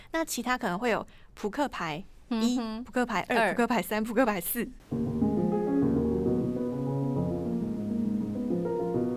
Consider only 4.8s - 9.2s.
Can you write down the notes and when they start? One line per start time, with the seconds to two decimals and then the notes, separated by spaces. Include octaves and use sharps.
4.91 D#2
5.06 D#2
5.21 G#3
5.37 F3
5.52 G#4
5.67 C#4
5.82 D#2
5.96 D#2
6.11 F#3
6.26 B2
6.41 B2
6.56 B3
6.71 C#3
6.86 C#3
7.01 B3
7.16 F2
7.30 F4
7.45 A#3
7.60 G#2
7.76 G#2
7.90 A#3
8.05 G#2
8.21 G#2
8.35 B3
8.50 F3
8.65 A#4
8.79 F4
8.94 B2